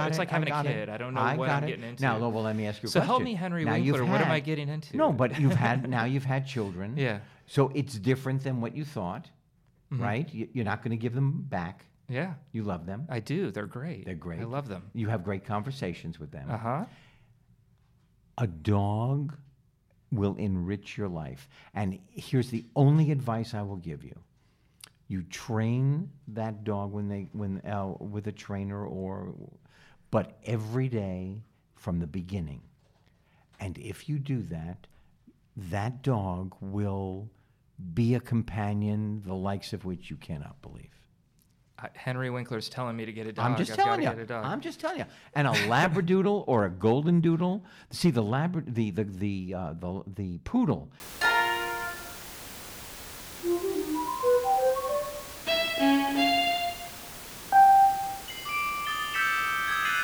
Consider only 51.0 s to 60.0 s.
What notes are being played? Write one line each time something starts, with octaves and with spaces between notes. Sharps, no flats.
F4 A#4 A#5
F4
G4
D#4
B5
C6
B4
G5
C5
C#6
D5
E5
C#4
F5
G5
C7 F#7
D6 D7
D#6 A6 G7
E6 G6 A6 B6 C#7 E7
D#6 E6 G#6
F#6 G#6 A6 C7 D#7 F#7